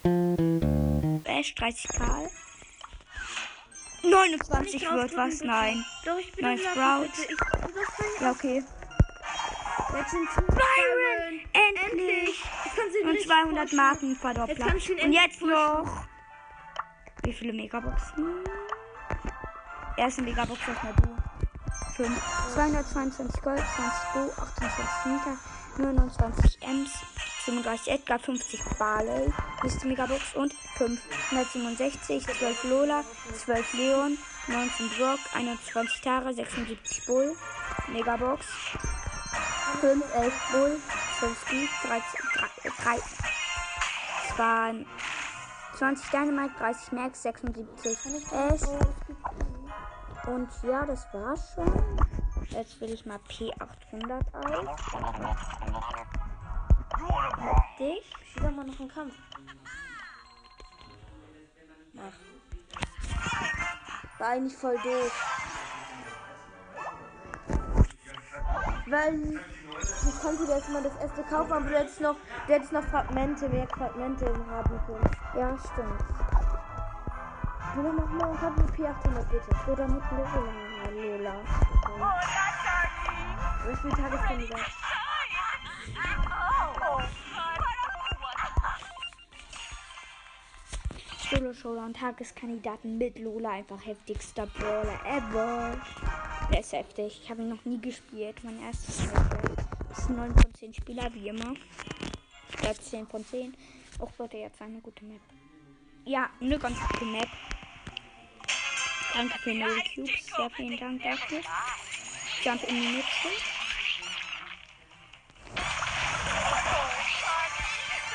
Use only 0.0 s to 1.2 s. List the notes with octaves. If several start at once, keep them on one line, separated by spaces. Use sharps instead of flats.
F3
E3
D2
D#3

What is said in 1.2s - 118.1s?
Ash, 30 Karl. 29 wird was, nein. Doch, ich bin Nein, am Lachen, Sprout. Ja, okay. Jetzt sind fünf Byron! Endlich! Endlich! Und richtig 200 pushen. Marken verdoppelt. Und jetzt noch. Wie viele Megaboxen? Erste Megabox erstmal du. 5. 222 Gold, 20 Bo, 28 Meter, 29 Ems, 35 Edgar, 50 Barley, nächste Megabox und 5. 167, 12 Lola, 12 Leon, 19 Brock, 21 Tara, 76 Bull, Megabox, 5, 11 Bull, 12 Speed, 13, 3, 3, 2, 20 Dynamite, 30 Max, 76 S. Und ja, das war's schon. Jetzt will ich mal P800 aus. Dich. Schieß doch mal noch einen Kampf. Mach. War eigentlich voll doof. Weil Wie konnte jetzt mal das erste kaufen, aber du hättest noch, du hättest noch Fragmente, mehr Fragmente haben können. Ja, stimmt. Du noch mal ein Kampf mit P800 bitte. Oder mit Lola. Lola. Wie viele Tageskandidat? Solo Showdown Tageskandidaten mit Lola. Einfach heftigster Brawler ever. Der ist heftig. Ich habe ihn noch nie gespielt. Mein erstes Spiel. Das ist 9 von 10 Spieler, wie immer. Ja, 10 von 10. Auch Leute, jetzt eine gute Map. Ja, eine ganz gute Map. Danke für null Cubes. Sehr vielen Dank dafür. Jump in die Mitte.